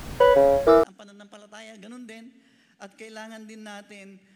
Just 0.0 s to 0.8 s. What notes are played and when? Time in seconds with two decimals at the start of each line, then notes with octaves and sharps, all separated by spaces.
0.20 B4 C#5
0.36 C#3
0.67 E3 A#4 D6 E6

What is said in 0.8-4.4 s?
ang pananampalataya ganun din at kailangan din natin